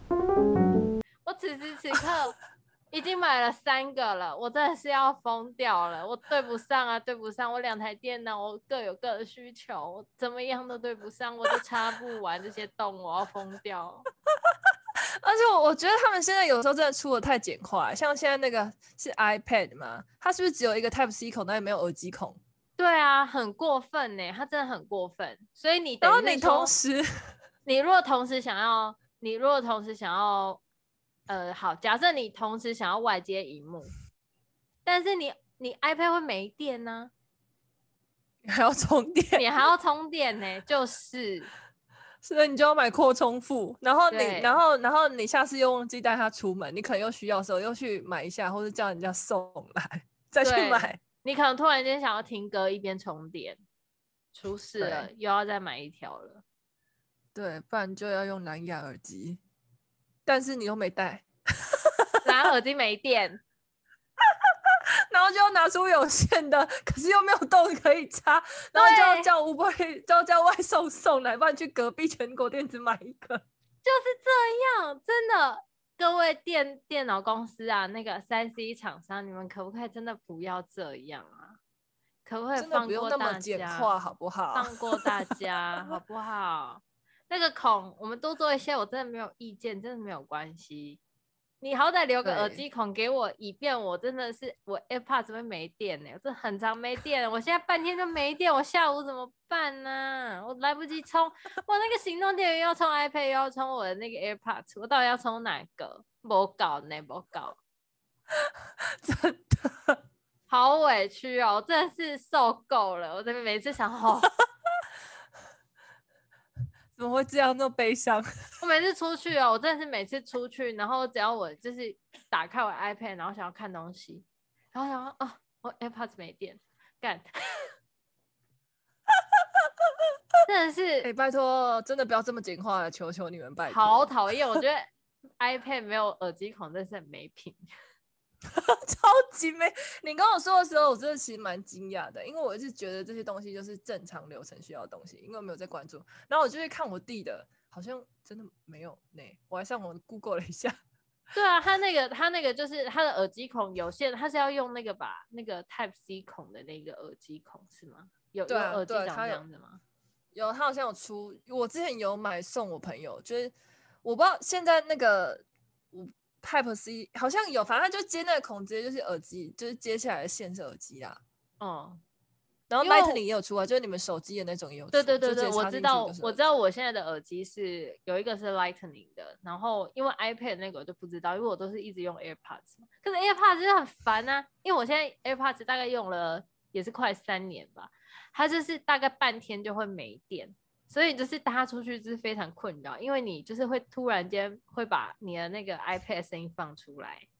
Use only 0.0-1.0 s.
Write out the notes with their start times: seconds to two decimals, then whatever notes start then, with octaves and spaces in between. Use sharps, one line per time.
0.11 F4
0.19 F#4
0.29 G4
0.36 G#3 C#4 G#4
0.55 G2 F#3 F#4
0.74 A3